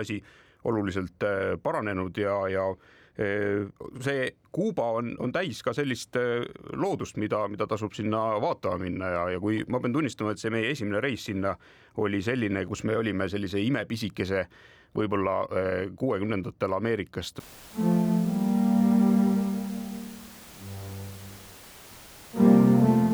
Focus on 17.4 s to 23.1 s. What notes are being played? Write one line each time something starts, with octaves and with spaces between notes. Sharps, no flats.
F3 A3
G3 A#3
G2
G2
F2 C3 G3 A#3
F3 A3